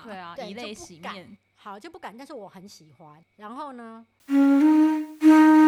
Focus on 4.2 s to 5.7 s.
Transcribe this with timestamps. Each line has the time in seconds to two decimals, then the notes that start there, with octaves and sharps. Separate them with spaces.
4.30 C#4
4.61 D#4
5.22 D#4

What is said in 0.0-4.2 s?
对啊，以泪洗面。好，就不敢。但是我很喜欢。然后呢，